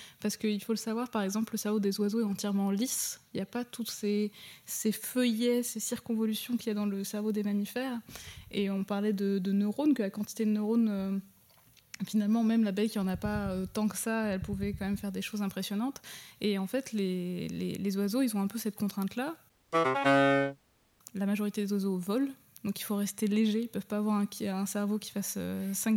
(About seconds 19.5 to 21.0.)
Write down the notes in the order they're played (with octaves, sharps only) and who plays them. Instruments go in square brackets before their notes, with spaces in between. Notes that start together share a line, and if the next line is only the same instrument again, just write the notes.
[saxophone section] E3
C3
C#4
C#3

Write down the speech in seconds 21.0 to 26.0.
La majorité des oiseaux volent, donc il faut rester léger, ils peuvent pas avoir un, cerveau qui fasse 5 euh,